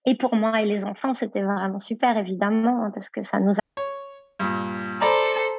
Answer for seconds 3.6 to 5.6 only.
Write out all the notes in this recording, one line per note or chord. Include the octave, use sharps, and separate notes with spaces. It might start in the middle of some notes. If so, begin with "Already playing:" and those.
C#5
G2 A#2
A4 C5 D5 A#5 B5